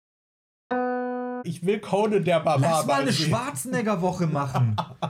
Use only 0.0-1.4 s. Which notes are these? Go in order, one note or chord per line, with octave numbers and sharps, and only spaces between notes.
B3